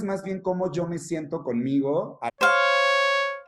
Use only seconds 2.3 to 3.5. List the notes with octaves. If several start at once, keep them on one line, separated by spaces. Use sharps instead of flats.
C5 C#5 F5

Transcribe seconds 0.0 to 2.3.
más bien cómo yo me siento conmigo a